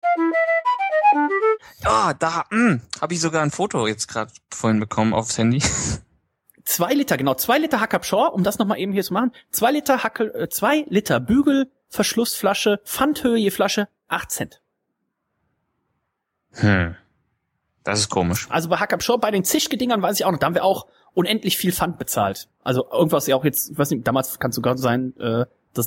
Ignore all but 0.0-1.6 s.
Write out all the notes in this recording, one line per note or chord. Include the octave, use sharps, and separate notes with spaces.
F5
E4
E5
E5
B5
G5
D#5
G#5
D4
G4
A4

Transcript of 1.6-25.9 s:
Ja, da mm, habe ich sogar ein Foto jetzt gerade vorhin bekommen aufs Handy. Zwei Liter, genau, zwei Liter Hackabschor, um das nochmal eben hier zu machen. Zwei Liter Hackel, äh, zwei Liter Bügel, Verschlussflasche, Pfandhöhe je Flasche, acht Cent. Hm. Das ist komisch. Also bei Hackabschor, bei den Zischke-Dingern weiß ich auch noch, da haben wir auch unendlich viel Pfand bezahlt. Also irgendwas ja auch jetzt, ich weiß nicht, damals kann es sogar sein, äh, dass